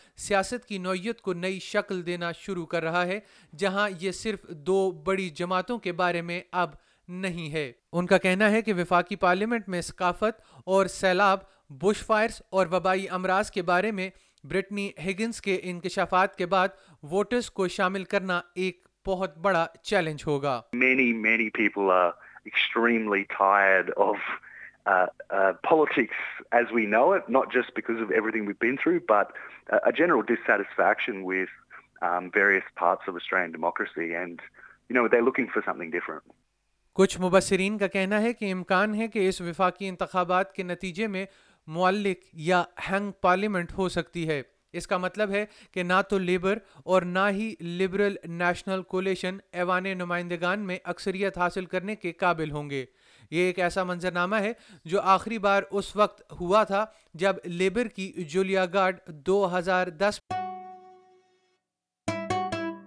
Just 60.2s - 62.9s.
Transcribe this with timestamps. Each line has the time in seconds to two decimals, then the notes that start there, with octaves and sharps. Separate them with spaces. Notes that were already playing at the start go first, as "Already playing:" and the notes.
60.31 F#4
62.08 E4
62.30 F#4
62.52 E4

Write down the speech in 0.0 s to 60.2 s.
سیاست کی نوعیت کو نئی شکل دینا شروع کر رہا ہے، جہاں یہ صرف دو بڑی جماعتوں کے بارے میں اب نہیں ہے۔ ان کا کہنا ہے کہ وفاقی پارلیمنٹ میں ثقافت اور سیلاب، بش فائرز اور وبائی امراض کے بارے میں برٹنی ہگنز کے انکشافات کے بعد ووٹرز کو شامل کرنا ایک بہت بڑا چیلنج ہوگا۔ Many many people are extremely tired of uh, uh, politics as we know it, not just because of everything we've been through, but a, a general dissatisfaction with um, various parts of Australian democracy, and you know they're looking for something different. کچھ مبصرین کا کہنا ہے کہ امکان ہے کہ اس وفاقی انتخابات کے نتیجے میں معلق یا ہینگ پارلیمنٹ ہو سکتی ہے اس کا مطلب ہے کہ نہ تو لیبر اور نہ ہی لبرل نیشنل کولیشن ایوان نمائندگان میں اکثریت حاصل کرنے کے قابل ہوں گے۔ یہ ایک ایسا منظرنامہ ہے جو آخری بار اس وقت ہوا تھا جب لیبر کی جولیا گارڈ دو ہزار دس